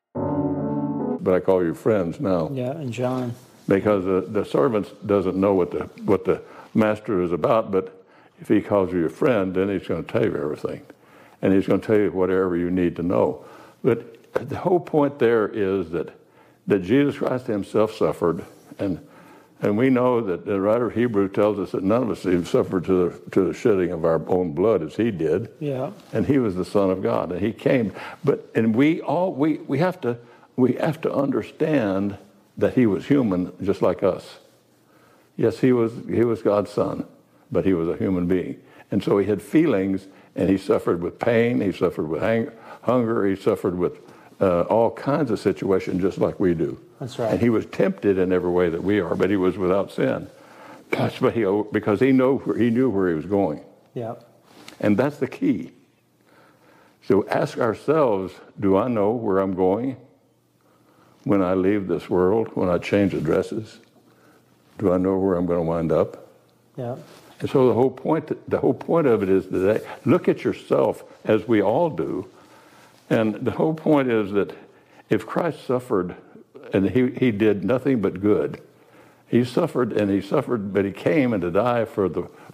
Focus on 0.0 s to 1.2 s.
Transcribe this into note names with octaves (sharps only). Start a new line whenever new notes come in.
F#1 F#2 D3 F#3
F#2 D3 A3
G#3 B3 F#4